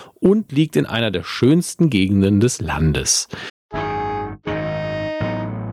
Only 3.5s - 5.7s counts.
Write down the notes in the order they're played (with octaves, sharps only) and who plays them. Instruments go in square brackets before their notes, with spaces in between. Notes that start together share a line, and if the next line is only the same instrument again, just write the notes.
[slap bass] G#1 F#2 D#3 [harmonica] E4 G#4
[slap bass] G#1 F#2 D#3 [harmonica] G#3 D#4
[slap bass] A1 A2 F#3 B3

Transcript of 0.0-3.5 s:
und liegt in einer der schönsten Gegenden des Landes.